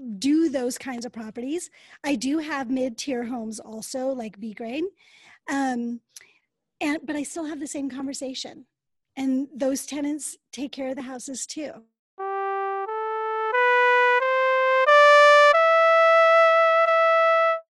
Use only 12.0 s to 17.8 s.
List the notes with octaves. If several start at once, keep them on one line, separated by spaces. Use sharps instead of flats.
G4
A4
B4
C5
D5
E5
E5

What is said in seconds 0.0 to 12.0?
do those kinds of properties, I do have mid tier homes also, like B grade. Um, and, but I still have the same conversation. And those tenants take care of the houses too.